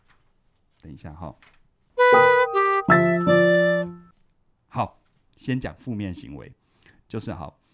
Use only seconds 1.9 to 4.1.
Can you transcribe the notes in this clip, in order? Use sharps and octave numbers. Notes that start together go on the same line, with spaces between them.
B4
A#4 G5 D#6
G4
F3 E5 E6 A6
F3 D5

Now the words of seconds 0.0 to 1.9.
等一下哈，